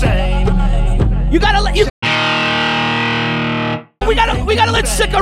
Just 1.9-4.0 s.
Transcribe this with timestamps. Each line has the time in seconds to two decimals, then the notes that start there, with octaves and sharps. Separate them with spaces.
2.03 A#2 D#3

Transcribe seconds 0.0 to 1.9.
Campaign. You gotta let you,